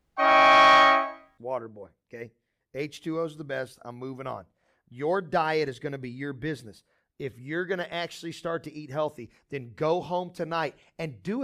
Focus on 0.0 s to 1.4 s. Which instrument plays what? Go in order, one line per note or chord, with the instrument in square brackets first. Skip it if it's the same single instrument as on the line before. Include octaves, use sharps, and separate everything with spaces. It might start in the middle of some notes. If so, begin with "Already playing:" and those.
[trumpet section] C#4 E4 D#5 G5 C#6